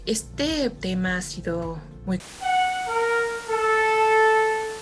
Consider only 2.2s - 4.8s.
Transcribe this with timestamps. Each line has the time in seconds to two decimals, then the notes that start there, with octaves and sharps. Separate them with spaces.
2.43 F#5
2.87 A#4
3.49 A4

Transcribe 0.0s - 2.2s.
este tema ha sido muy